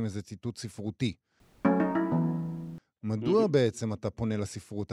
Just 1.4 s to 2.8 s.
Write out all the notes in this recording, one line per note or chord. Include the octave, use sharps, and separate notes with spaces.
F#3 A3 C#4
D#4
E4
E3 B3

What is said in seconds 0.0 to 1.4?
איזה ציטוט ספרותי.